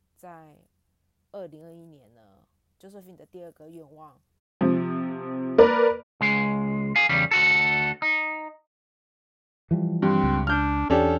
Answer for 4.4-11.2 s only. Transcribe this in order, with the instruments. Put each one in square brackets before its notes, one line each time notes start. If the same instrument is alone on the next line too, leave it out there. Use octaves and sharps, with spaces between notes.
[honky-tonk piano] C3 F3
A#3 A#4 B4 D5
[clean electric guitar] C#2 G#3
F5 G#5
E2 C#3 G3
D2 F#4 A4
D#4
[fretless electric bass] E3 F3 G3
[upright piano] G2 [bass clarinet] C4
[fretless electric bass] C#2
[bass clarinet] D4 [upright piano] F6 G6
[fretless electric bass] E2 [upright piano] C#4 D4 G4 [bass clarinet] A4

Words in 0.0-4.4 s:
在二零二一年呢，Josephine 的第二个愿望